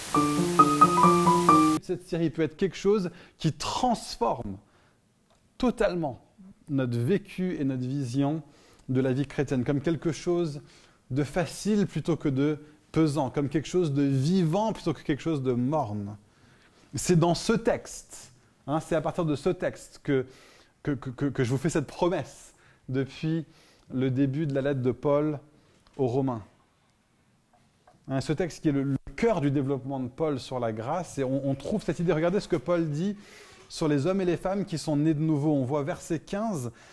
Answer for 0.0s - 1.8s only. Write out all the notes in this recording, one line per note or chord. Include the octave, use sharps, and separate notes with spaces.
D3 D6
F3
D3 D#6
F3 D#6
B5
F3 D6
F3 B5
D#3 D6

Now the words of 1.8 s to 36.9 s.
de cette série peut être quelque chose qui transforme totalement notre vécu et notre vision de la vie chrétienne, comme quelque chose de facile plutôt que de pesant, comme quelque chose de vivant plutôt que quelque chose de morne. C'est dans ce texte, hein, c'est à partir de ce texte que, je vous fais cette promesse depuis le début de la lettre de Paul aux Romains. Hein, ce texte qui est le, cœur du développement de Paul sur la grâce, et on, trouve cette idée, regardez ce que Paul dit sur les hommes et les femmes qui sont nés de nouveau. On voit verset 15